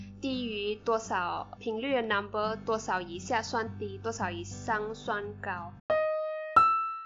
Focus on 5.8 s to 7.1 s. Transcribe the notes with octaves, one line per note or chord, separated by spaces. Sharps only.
D#5
E6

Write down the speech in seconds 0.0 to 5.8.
低于多少频率的 number，多少以下算低，多少以上算高。